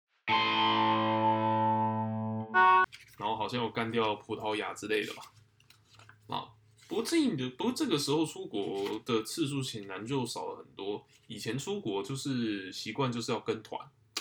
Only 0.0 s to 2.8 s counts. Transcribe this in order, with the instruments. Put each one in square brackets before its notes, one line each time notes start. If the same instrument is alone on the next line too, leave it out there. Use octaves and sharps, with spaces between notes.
[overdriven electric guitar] A2 C6 [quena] A5
[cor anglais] F#4 [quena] A#5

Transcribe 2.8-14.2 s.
然后好像有干掉葡萄牙之类的吧。啊，不过这的不过这个时候出国的次数显然就少了很多。以前出国就是习惯就是要跟团